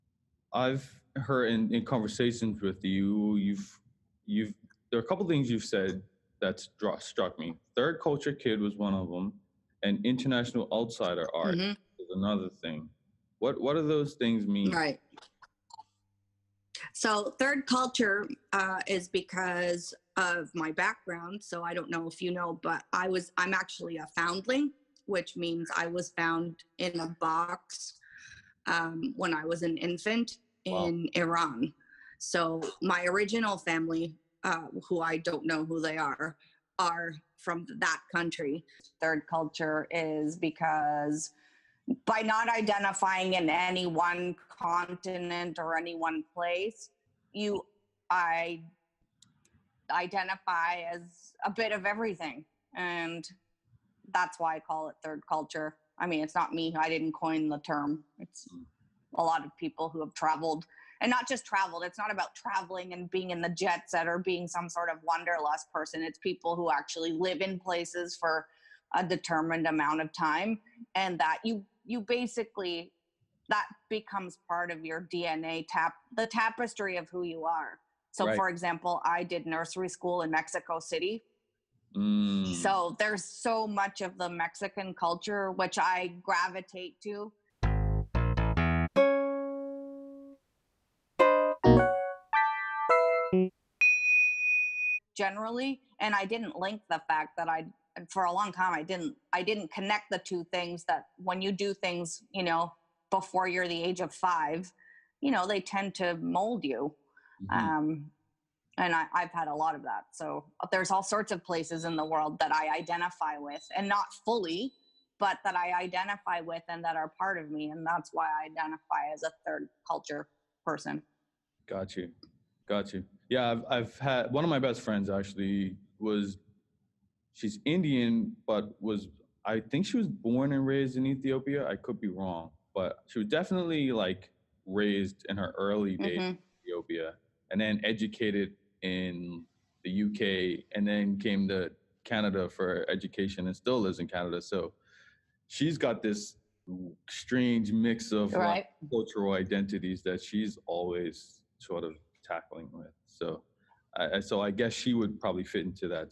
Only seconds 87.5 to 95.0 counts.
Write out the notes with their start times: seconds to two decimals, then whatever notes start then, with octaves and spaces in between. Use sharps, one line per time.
87.63 G#1
88.15 A#1
88.37 A1
88.57 E2
88.96 C#4 C#5
91.19 D4 C5 D#5 B5
91.64 B1 B2 A#3 D#4 F#4 A#5
91.77 C#5 F#5
92.33 A5 D6 G6 B6
92.89 B4 E5 E6 C7
93.33 F#3
93.81 D#7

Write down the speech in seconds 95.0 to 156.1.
generally, and I didn't link the fact that I for a long time I didn't I didn't connect the two things that when you do things, you know, before you're the age of five, you know, they tend to mold you. Mm-hmm. Um, and I, have had a lot of that. So there's all sorts of places in the world that I identify with, and not fully, but that I identify with and that are part of me. And that's why I identify as a third culture person. Got you. Got you. Yeah, I've, I've had one of my best friends actually was, she's Indian, but was, I think she was born and raised in Ethiopia. I could be wrong, but she was definitely like raised in her early days mm-hmm. in Ethiopia and then educated in the UK and then came to Canada for education and still lives in Canada. So she's got this strange mix of right. cultural identities that she's always sort of tackling with. So, I, so I guess she would probably fit into that.